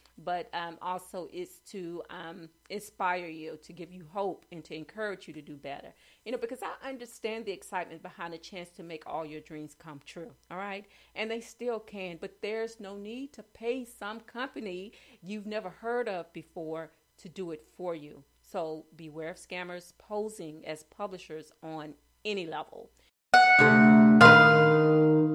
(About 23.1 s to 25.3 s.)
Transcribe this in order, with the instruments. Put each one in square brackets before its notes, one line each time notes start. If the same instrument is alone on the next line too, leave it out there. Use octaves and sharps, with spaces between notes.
[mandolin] F#5
[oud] D2 C3 A3
[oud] D#3 B4 [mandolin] F5 C6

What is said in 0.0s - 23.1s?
but um, also it's to um, inspire you, to give you hope, and to encourage you to do better. You know, because I understand the excitement behind the chance to make all your dreams come true. All right, and they still can, but there's no need to pay some company you've never heard of before to do it for you. So beware of scammers posing as publishers on any level.